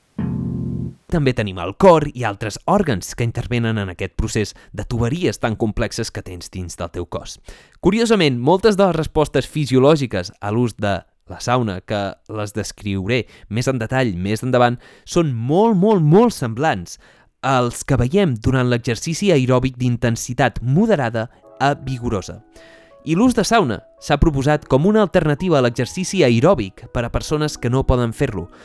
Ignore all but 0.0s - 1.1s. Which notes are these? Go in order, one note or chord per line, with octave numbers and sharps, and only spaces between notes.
C2 F2 A#2 G#3